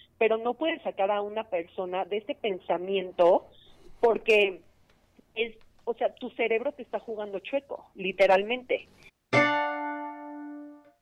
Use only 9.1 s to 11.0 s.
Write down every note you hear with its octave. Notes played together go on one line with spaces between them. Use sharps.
D4 F5 F#5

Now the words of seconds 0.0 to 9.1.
pero no puedes sacar a una persona de ese pensamiento porque es o sea, tu cerebro te está jugando chueco, literalmente.